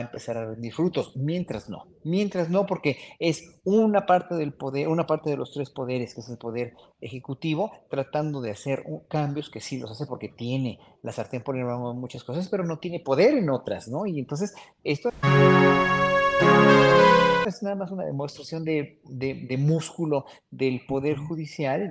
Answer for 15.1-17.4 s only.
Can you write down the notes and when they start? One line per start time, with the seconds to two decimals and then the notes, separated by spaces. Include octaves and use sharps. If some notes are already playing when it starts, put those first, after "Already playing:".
15.23 C#3 F#3 C#5
16.39 C#3 F3 G#3 C#5
16.69 C5
16.98 B4